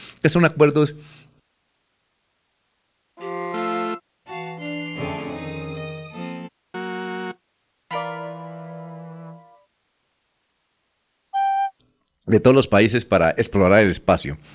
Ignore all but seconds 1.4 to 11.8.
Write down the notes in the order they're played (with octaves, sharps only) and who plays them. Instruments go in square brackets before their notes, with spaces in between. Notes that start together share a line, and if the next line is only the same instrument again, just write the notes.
[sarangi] F3 [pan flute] G4
[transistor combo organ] A3 F4 [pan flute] F5 [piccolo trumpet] E6
[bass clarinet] E3 [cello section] F#4 [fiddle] F5 A5
[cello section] D4 [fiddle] C6 F6
[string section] F2 D3 A3 [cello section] C4 C#4 G#4
[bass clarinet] D#3 [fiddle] D#4 [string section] D#6
[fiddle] D#5
[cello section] F3 A#3 [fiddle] C4 A4
[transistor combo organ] F#3 A#3 F#4
[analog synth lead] E3 [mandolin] F4 A#4 [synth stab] D5 B5
[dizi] G5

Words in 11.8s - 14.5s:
de todos los países para explorar el espacio,